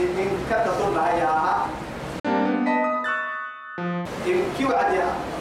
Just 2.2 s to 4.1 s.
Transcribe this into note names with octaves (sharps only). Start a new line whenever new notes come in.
G3 A#3 C4 D4
B3
D#5 A5 B5 B6
D#6
C#6 E6 F#6 A6
F3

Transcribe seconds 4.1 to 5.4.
كيو عديها